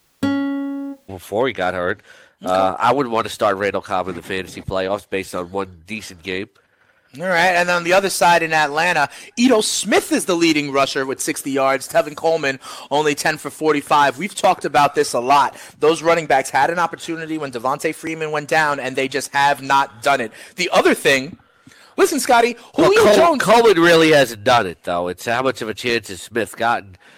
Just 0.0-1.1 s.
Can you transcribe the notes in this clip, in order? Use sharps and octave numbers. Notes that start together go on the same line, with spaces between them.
C#4